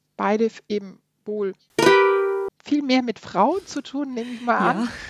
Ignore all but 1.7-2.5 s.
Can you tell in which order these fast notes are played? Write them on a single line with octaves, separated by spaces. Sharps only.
A#4 B4 G4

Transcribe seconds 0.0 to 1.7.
beide eben wohl